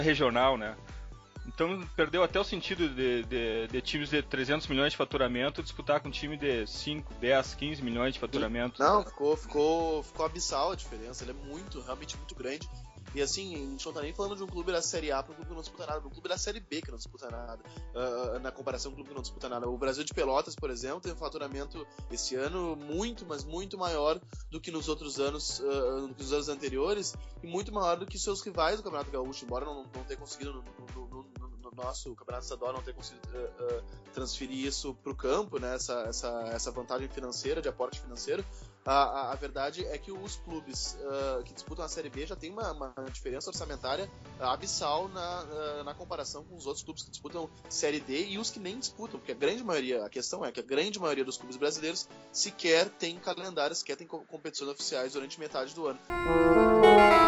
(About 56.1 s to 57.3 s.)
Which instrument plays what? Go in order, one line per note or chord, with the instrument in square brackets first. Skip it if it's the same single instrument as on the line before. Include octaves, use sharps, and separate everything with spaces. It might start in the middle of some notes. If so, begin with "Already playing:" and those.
Already playing: [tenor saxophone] F4
[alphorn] E3
A3
[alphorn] G#3 [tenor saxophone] F#4
[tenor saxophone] F4
E4